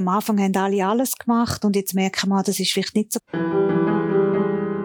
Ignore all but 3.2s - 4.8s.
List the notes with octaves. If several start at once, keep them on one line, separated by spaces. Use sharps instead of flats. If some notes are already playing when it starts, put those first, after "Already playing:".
E3
G3
E3
G#3
G3
G#3